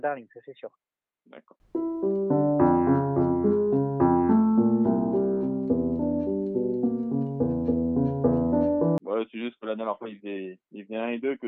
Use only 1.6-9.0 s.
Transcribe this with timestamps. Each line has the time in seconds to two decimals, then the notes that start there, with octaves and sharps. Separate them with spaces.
1.75 E4
2.03 G3
2.30 D3
2.59 F2
2.87 C#3
3.16 F2
3.44 G#3
3.72 C#3
4.00 F2
4.29 A3
4.57 A#2
4.85 C2
5.13 G3
5.42 C3
5.70 E2
5.99 D4
6.26 G3
6.55 B2
6.83 A#3
7.11 C#3
7.40 E2
7.68 E2
7.96 C#3
8.24 E2
8.53 D4
8.81 E3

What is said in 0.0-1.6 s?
Darling, ça c'est sûr. D'accord.